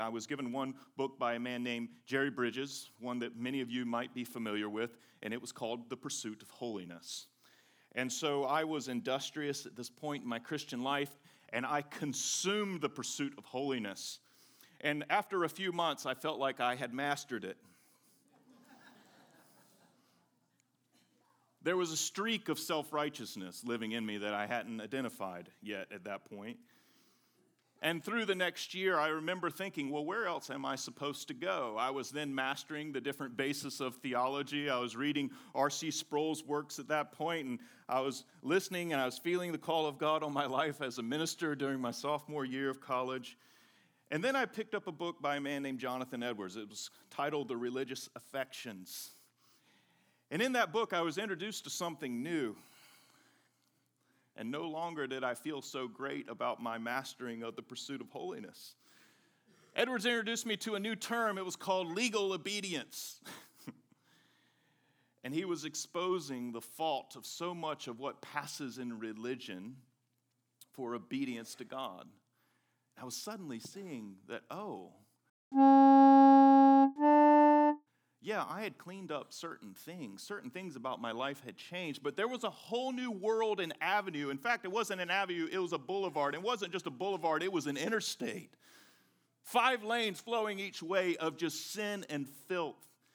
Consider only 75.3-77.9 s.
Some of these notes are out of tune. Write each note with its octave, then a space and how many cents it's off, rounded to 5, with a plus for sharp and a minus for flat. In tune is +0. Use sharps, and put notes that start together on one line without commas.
C#4 -30
D4 +15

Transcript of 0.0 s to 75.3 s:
I was given one book by a man named Jerry Bridges, one that many of you might be familiar with, and it was called The Pursuit of Holiness. And so I was industrious at this point in my Christian life, and I consumed the pursuit of holiness. And after a few months, I felt like I had mastered it. There was a streak of self righteousness living in me that I hadn't identified yet at that point. And through the next year, I remember thinking, well, where else am I supposed to go? I was then mastering the different basis of theology. I was reading R.C. Sproul's works at that point, and I was listening and I was feeling the call of God on my life as a minister during my sophomore year of college. And then I picked up a book by a man named Jonathan Edwards. It was titled The Religious Affections. And in that book, I was introduced to something new and no longer did I feel so great about my mastering of the pursuit of holiness. Edwards introduced me to a new term. It was called legal obedience. and he was exposing the fault of so much of what passes in religion for obedience to God. I was suddenly seeing that, oh,